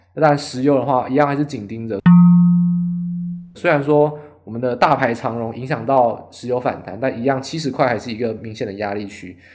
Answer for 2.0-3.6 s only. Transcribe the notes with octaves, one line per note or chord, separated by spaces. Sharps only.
F3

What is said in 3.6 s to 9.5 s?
虽然说。我们的大排长荣影响到石油反弹，但一样七十块还是一个明显的压力区。